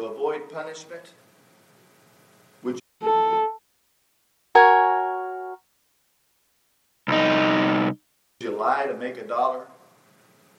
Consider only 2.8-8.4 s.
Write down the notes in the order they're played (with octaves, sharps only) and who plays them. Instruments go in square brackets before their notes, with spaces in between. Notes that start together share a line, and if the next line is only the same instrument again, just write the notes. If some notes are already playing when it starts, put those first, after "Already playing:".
[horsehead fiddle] A4
[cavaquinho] F#4 A#4 C#5 G#5
[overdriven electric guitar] C2 D#4